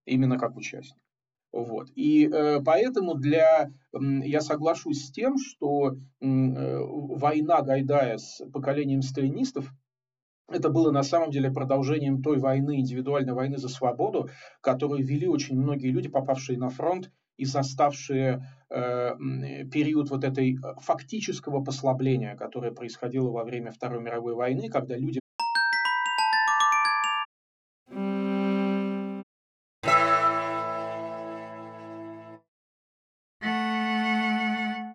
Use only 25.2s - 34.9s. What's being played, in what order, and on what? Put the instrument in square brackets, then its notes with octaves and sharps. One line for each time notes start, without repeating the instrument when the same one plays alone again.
[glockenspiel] A#5
G6
B6
B5
F7
A5
A6
D6
D6
D7
G#6
F7
[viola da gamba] G3 C4
[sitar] A2 E3 E5
[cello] A3 F#5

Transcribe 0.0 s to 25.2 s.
Именно как участник. Вот. И э, поэтому для, э, я соглашусь с тем, что э, война Гайдая с поколением сталинистов это было на самом деле продолжением той войны, индивидуальной войны за свободу, которую вели очень многие люди, попавшие на фронт и заставшие э, период вот этой э, фактического послабления, которое происходило во время Второй мировой войны, когда люди